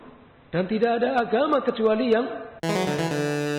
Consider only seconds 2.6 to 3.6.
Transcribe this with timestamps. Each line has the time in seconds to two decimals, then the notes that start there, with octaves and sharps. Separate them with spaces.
2.63 E3
2.69 G#3
2.75 F#3
2.87 D3
2.99 E3
3.10 D3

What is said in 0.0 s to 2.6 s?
Dan tidak ada agama kecuali yang